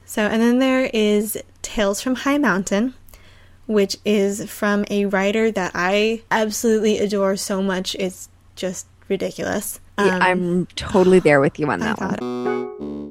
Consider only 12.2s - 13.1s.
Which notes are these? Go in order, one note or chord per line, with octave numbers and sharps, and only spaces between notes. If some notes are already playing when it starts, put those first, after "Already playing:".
B2
F#4 G#4 F#5
D2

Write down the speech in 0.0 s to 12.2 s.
So, and then there is Tales from High Mountain, which is from a writer that I absolutely adore so much. It's just ridiculous. Yeah, Um, I'm totally there with you on that God, one.